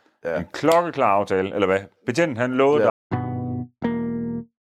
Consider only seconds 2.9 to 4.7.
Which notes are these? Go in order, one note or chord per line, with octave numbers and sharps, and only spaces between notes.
G#1 G2 B2 B3
E1 A#3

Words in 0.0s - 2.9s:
Ja. En klokkeklar aftale, eller hvad? Betjenten, han lovede Ja.